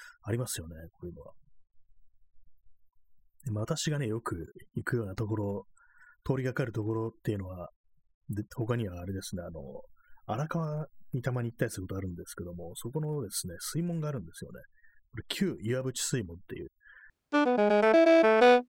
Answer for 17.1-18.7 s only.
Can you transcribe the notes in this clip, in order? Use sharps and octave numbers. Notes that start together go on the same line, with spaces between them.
D4
B3
G#3
G#3
A3
E4
E4
A3
B3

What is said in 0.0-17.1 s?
ありますよね、こういうのは。でも私がね、よく行くようなところ、通りがかるところっていうのは、で、他にはあれですね、あの、荒川にたまに行ったりすることあるんですけども、そこのですね、水門があるんですよね。これ、旧岩淵水門っていう